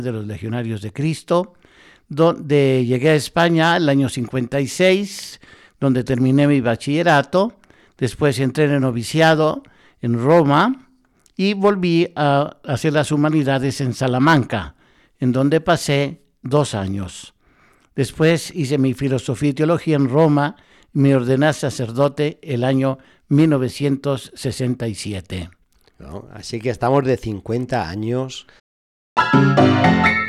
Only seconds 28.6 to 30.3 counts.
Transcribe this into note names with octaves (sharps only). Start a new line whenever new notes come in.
A5 B5 E6 F6 G#6
C#3 G3
G#2 C3 F#4 D5 F5
F1 F2 F#5 A5 A#6 C7
E6 A6 A#6 C7 C#7